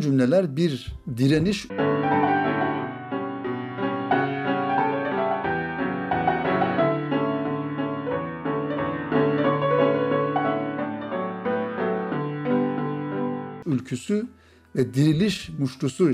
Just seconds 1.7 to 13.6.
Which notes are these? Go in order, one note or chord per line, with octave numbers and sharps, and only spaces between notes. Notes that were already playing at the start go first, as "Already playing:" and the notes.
Already playing: G2 B4
D3 A3 C#4
G5
G2 A4 A5
F#5
G4 G5
D3 A3 C#4 E4 E5
F#4 F#5
B2
G3 C#4
B2
G3 C#4
C#3 F#4 F#5
G3 C#4
G5
C#3 A4 A5
C#5
D5
G3 C#4
E5
F#5
E2 G4 G5
C#3 F#3 C#4
E2 F#4 F#5
F#4 F#5
C#3 F#3 C#4 E4 E5
F#4 F#5
D3 E4 E5
A3 C#4
D3
A3 C#4
B4
E2 C#5
D3 A3 C#4
D5
E2 C#5
D3 A3 C#4
D5
D3 C#5
C#5
B4
A3 C#4 C#5
B4
D3 C#5
F#5
A3 C#4 E4 E5
A2 D4 D5
D5
F#3 A3 C#5
A2 B4
F#3 A3
D3
G3 B3
D3
G3 B3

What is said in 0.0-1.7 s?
cümleler bir direniş